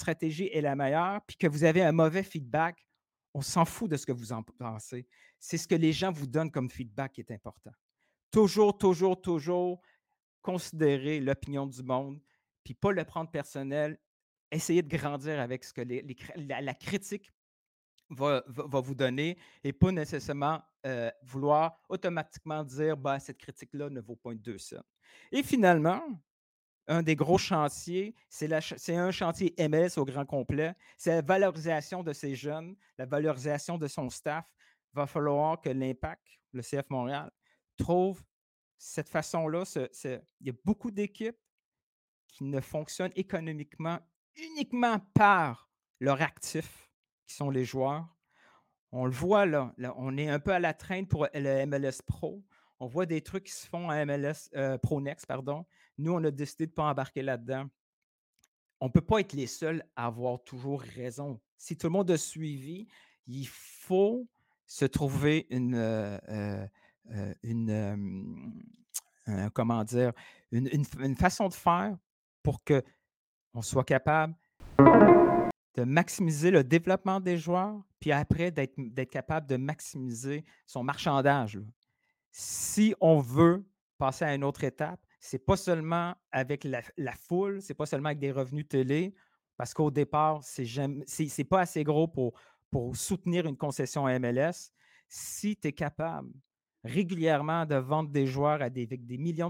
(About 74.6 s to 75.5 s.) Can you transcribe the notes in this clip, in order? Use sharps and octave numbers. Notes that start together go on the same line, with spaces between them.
C#3
E4
A#3
G#3
F4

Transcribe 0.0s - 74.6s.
stratégie est la meilleure, puis que vous avez un mauvais feedback, on s'en fout de ce que vous en pensez. C'est ce que les gens vous donnent comme feedback qui est important toujours, toujours, toujours considérer l'opinion du monde, puis pas le prendre personnel, essayer de grandir avec ce que la, critique va, vous donner et pas nécessairement euh, vouloir automatiquement dire bah, cette critique-là ne vaut pas deux cents. Et finalement, un des gros chantiers, c'est un chantier MS au grand complet, c'est la valorisation de ces jeunes, la valorisation de son staff. Va falloir que l'impact, le CF Montréal, trouve cette façon-là. Il y a beaucoup d'équipes qui ne fonctionnent économiquement uniquement par leurs actifs, qui sont les joueurs. On le voit là, on est un peu à la traîne pour le MLS Pro. On voit des trucs qui se font à MLS euh, Pro Next, pardon. Nous, on a décidé de ne pas embarquer là-dedans. On ne peut pas être les seuls à avoir toujours raison. Si tout le monde a suivi, il faut se trouver une, euh, euh, une, comment dire, une, façon de faire pour qu'on soit capable